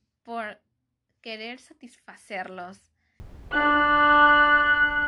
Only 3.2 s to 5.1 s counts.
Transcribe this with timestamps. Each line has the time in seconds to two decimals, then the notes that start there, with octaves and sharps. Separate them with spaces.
3.52 D4 F#6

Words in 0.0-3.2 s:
por querer satisfacerlos